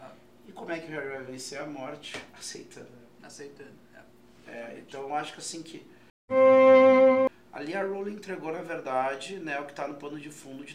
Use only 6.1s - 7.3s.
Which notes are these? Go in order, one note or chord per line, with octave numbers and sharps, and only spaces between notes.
C4 C5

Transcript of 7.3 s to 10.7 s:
ali a Rowling entregou na verdade né, o que está no pano de fundo de